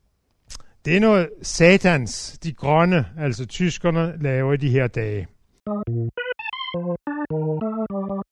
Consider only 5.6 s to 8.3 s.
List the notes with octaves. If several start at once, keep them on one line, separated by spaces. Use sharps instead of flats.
G#3
A#2
B4
A5
C6
F3
D4
D#3
A3
G3
G3